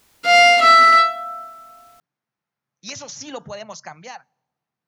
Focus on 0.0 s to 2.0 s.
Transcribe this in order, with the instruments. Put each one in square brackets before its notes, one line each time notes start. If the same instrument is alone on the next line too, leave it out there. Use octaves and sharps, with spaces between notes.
[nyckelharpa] F5
E5